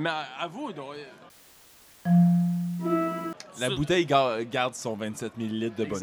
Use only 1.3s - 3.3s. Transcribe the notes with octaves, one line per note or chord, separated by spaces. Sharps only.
F3
E4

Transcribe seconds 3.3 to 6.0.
La sur- bouteille gar- garde son 27 ml de bonus.